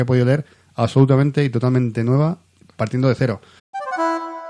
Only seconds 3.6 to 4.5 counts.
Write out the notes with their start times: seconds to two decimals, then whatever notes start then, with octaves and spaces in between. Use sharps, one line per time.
3.74 G5
3.80 D5
3.86 C5
3.92 F#5
3.97 E4